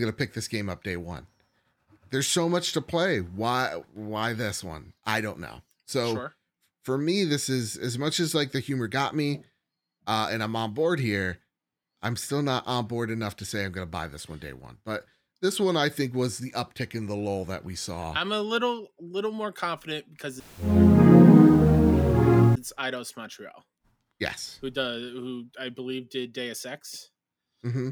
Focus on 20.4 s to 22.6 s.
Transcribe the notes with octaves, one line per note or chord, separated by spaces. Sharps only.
F2 F3 G#3
C#3 F3 A#3 D#4 G#4
D#3 G#3 B3 D#4
D#2 D#3 A#3
D#2 C#3 F#3 A#3
A#2 F#3 C#4 F4 G#4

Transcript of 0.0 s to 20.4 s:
going to pick this game up day one. There's so much to play. Why? Why this one? I don't know. So sure. for me, this is as much as like the humor got me, uh, and I'm on board here. I'm still not on board enough to say I'm going to buy this one day one, but. This one I think was the uptick in the lull that we saw. I'm a little little more confident because